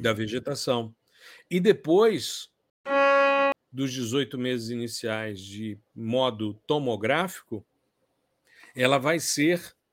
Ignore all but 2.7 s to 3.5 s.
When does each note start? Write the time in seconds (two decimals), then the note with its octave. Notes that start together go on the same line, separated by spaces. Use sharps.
2.89 C#4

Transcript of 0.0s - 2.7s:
da vegetação. E depois